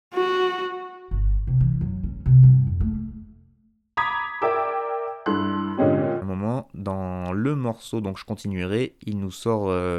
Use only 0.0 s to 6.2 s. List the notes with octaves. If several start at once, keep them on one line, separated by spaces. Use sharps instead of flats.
F#4
G1
C3
E3
F#2
C#4
C3
G2
F2
A3
A#5 B5 D6 D#6 G#6 B6
A#4 D5 E5 G5 D6 E6
G2 E4 A4 C6 F#6
A#2 D3 G#3 C#4 G4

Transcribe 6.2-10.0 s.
un moment, dans le morceau, donc je continuerai, il nous sort